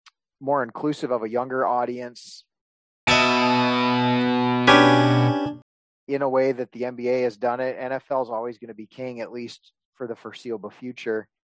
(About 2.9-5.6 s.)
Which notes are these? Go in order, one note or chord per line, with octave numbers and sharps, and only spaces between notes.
B2 D#5 E5 A5
C#4 D4 G4 B4 G#5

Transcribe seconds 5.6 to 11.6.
in a way that the NBA has done it. NFL is always going to be king, at least for the foreseeable future,